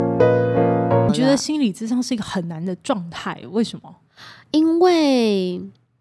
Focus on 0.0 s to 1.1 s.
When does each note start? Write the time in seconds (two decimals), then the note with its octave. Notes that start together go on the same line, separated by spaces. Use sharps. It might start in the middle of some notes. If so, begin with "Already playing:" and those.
Already playing: A#2 F3 A#3 C#4
0.19 A#2 B4 D#5
0.55 F3 A#3 C#4
0.91 A#2 A#4 C#5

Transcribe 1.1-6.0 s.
你觉得心理智商是一个很难的状态？为什么？因为。